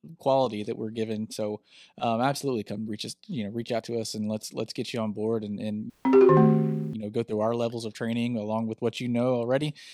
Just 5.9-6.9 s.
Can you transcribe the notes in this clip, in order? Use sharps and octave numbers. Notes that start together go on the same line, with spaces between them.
C4
G4
F#4
D#3
A3